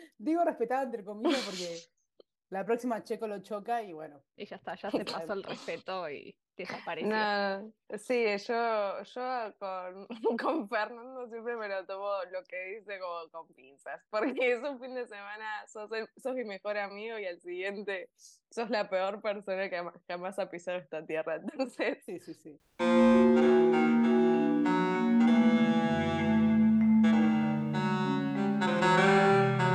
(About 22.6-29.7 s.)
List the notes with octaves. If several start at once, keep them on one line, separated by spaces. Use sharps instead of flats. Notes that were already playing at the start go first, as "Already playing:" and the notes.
F3 A#3
F#4
D#3
E3 F#4
D#3 A#3
E3 F#4
D4
F3 F#3
A#3
D#3
E3 A3
D3
F#2
A3
A3
A3
E3
D3 D#3
D3
F#3 G#3
C#4
G3 G#3
F#3
E3 F3
F#3
G3 G#3
C3
E3 F#3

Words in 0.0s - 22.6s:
Digo respetaba entre comillas porque la próxima Checo lo choca y bueno. Y ya está, ya se pasó el respeto y desapareció. No, sí, yo, yo con, con Fernando siempre me lo tomo lo que dice como con pinzas, porque es un fin de semana, sos, el- sos mi mejor amigo y al siguiente sos la peor persona que jamás, jamás ha pisado esta tierra, entonces, Sí, sí, sí.